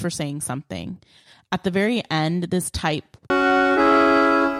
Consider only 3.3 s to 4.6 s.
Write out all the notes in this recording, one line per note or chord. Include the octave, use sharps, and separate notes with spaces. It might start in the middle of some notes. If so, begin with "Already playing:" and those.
Already playing: C#4 F#4 F#5
C#4 E4 G#4 E5